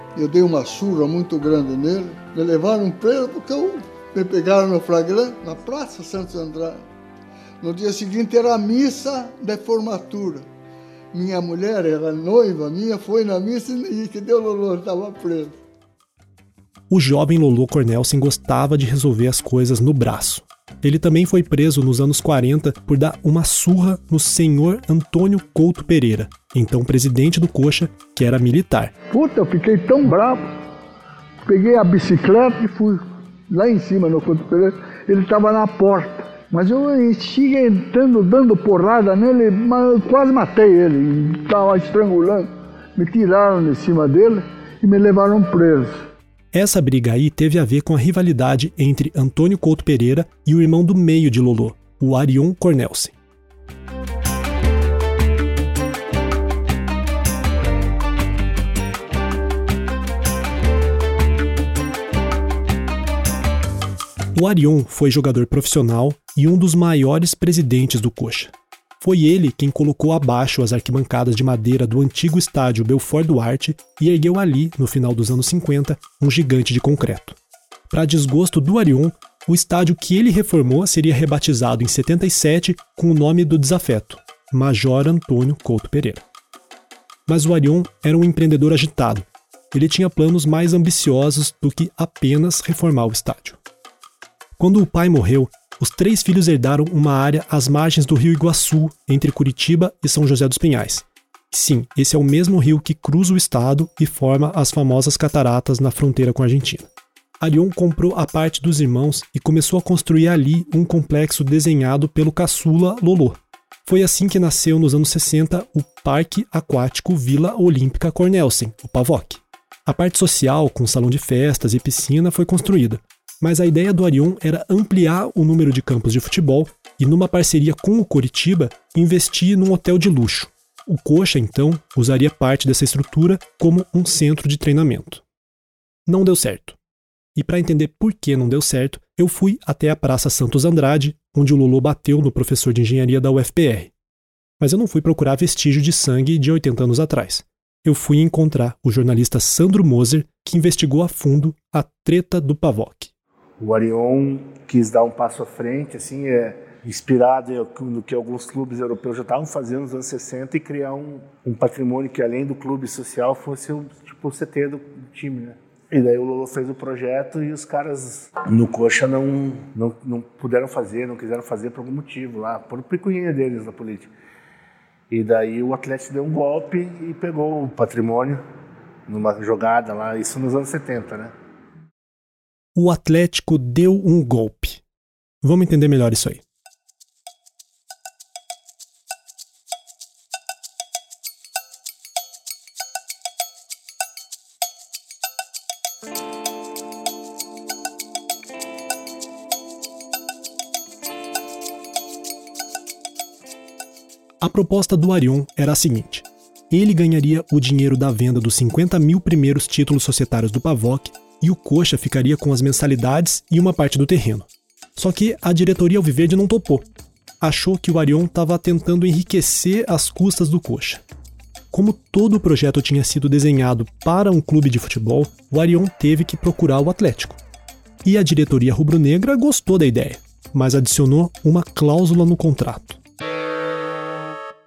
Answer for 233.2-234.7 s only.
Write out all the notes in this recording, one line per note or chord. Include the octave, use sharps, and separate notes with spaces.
D#3 A4 B4 C#5 D#5